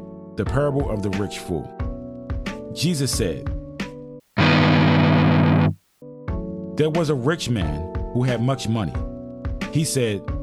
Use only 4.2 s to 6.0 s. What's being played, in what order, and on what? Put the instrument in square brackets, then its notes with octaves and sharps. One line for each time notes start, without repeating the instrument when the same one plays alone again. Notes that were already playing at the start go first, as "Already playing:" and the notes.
[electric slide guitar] G2 D#3 B3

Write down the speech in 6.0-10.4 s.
there was a rich man who had much money. He said,